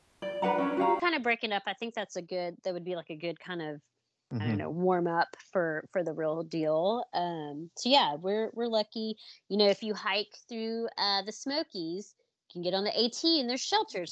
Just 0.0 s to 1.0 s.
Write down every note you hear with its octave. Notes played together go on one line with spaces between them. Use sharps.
D5
D4 B4 F#5 A#5
C#4 D4
F#4 G4 F5 A#5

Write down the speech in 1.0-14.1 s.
kind of breaking up. I think that's a good, that would be like a good kind of, I don't Mhm. know, warm up for, for the real deal. Um, so yeah, we're, we're lucky, you know, if you hike through, uh, the Smokies, you can get on the AT and there's shelters,